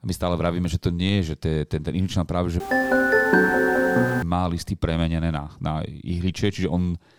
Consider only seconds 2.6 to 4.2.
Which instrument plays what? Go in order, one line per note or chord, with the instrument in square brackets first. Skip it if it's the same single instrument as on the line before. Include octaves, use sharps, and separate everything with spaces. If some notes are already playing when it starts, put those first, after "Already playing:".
Already playing: [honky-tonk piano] G4
[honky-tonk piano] C4 [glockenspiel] A6
[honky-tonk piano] C4 [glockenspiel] F#6
[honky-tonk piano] A4 [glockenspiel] A6
[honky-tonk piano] F#3 [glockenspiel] G6
[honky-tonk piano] C4
C4
B2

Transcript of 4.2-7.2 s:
má listy premenené na, na ihličie, čiže on